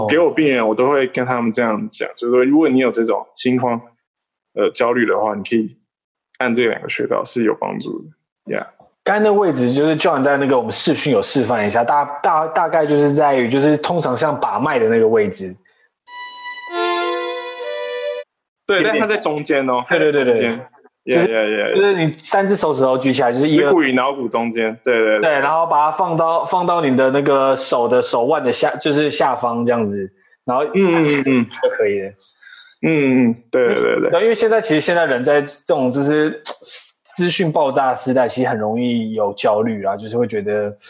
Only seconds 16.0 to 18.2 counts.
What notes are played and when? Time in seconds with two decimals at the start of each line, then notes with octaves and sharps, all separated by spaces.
16.11 B5
16.71 F4 A4
17.03 B4
17.62 B4 D5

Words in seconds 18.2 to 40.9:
对，但它在中间哦。对对对对对。就是.就是你三只手指头举起来，就是一股与脑骨中间，对对对，对，然后把它放到放到你的那个手的手腕的下，就是下方这样子，然后嗯嗯嗯就可以了，嗯嗯，对对对对，因为现在其实现在人在这种就是资讯爆炸时代，其实很容易有焦虑啊，就是会觉得